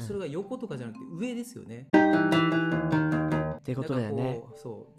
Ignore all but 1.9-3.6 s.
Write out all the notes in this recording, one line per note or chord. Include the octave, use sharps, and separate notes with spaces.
G2 D#4 G4
E3
E3
E3
D#2
D#3
D#2
D#2